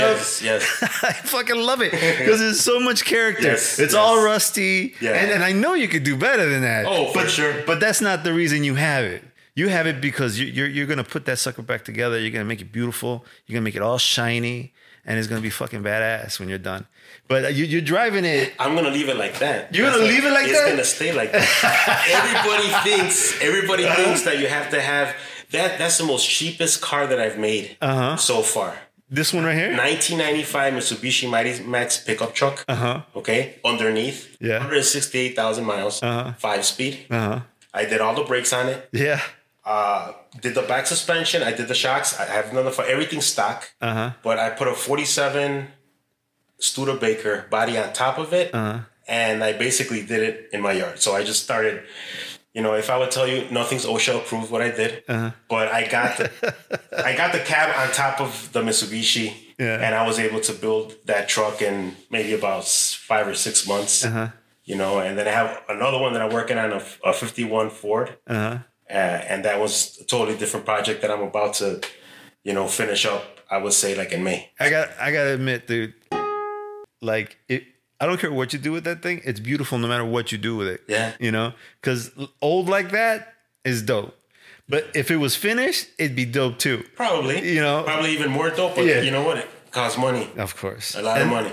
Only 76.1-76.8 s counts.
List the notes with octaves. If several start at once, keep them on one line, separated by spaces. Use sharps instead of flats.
G#4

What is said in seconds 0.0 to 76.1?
yes yes I fucking love it because there's so much character. Yes, it's yes. all rusty, Yeah. and, and I know you could do better than that. Oh, for but, sure. But that's not the reason you have it. You have it because you, you're you're gonna put that sucker back together. You're gonna make it beautiful. You're gonna make it all shiny, and it's gonna be fucking badass when you're done. But you, you're driving it. I'm gonna leave it like that. You're gonna That's leave it like it's that? It's gonna stay like that. everybody thinks everybody Uh-huh. thinks that you have to have that. That's the most cheapest car that I've made Uh-huh. so far. This one right here. 1995 Mitsubishi Mighty Max pickup truck. Uh huh. Okay, underneath. Yeah. 168,000 miles. Uh-huh. Five speed. Uh huh. I did all the brakes on it. Yeah. Uh, did the back suspension. I did the shocks. I have none of everything stock. Uh huh. But I put a 47 Studebaker body on top of it, Uh-huh. and I basically did it in my yard. So I just started You know, if I would tell you nothing's OSHA approved what I did, Uh-huh. but I got the I got the cab on top of the Mitsubishi, Yeah. and I was able to build that truck in maybe about five or six months. Uh-huh. You know, and then I have another one that I'm working on a, a 51 Ford, Uh-huh. Uh, and that was a totally different project that I'm about to, you know, finish up. I would say like in May. I got I gotta admit, dude,